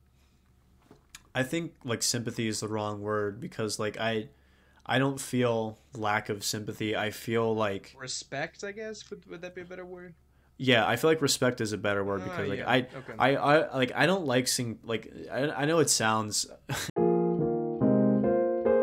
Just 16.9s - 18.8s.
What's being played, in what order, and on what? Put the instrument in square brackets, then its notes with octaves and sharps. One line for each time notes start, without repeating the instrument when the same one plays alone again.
[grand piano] F3 A#3 F4 G#4
D#3 A#3 F4
C3 G#3 C4 D#4 A#4
A#3 F4 C5
A#3 G#4 C5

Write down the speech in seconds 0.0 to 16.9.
I think like sympathy is the wrong word because like I I don't feel lack of sympathy. I feel like Respect, I guess, would, would that be a better word? Yeah, I feel like respect is a better word Ah, because like yeah, I, okay. I I like I don't like seeing like I, I know it sounds